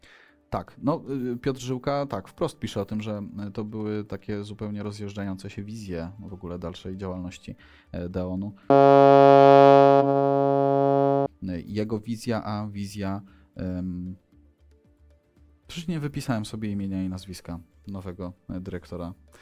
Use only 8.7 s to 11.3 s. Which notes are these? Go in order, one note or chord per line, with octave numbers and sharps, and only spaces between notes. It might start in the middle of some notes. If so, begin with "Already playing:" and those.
Already playing: C#3
C#3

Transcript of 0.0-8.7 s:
Tak, no y, Piotr Żyłka tak, wprost pisze o tym, że y, to były takie zupełnie rozjeżdżające się wizje w ogóle dalszej działalności e, Deonu.